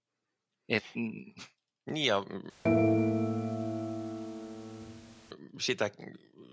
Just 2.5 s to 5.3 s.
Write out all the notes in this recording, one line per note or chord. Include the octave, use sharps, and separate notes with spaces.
A2 A3 A#3 E5 D7